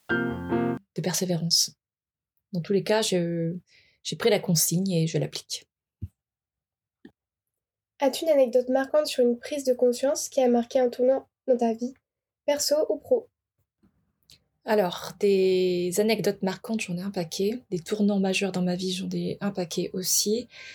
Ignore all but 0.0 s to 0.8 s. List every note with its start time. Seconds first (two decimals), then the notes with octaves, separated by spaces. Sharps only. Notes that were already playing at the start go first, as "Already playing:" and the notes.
0.09 C3 F3 A#3 F6 G6
0.29 F2
0.50 C3 F3 A#3